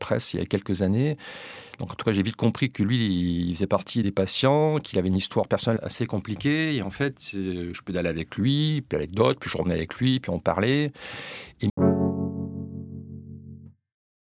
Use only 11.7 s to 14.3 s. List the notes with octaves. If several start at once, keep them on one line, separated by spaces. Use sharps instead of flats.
F#2 C#3 F#3 A3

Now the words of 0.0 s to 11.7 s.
presse il y a quelques années. Donc en tout cas, j'ai vite compris que lui, il faisait partie des patients, qu'il avait une histoire personnelle assez compliquée. Et en fait, euh, je peux aller avec lui, puis avec d'autres, puis je revenais avec lui, puis on parlait. Il